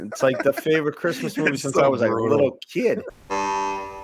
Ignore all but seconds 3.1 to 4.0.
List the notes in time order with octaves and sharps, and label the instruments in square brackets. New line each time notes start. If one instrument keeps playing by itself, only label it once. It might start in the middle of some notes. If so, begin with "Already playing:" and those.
[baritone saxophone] G2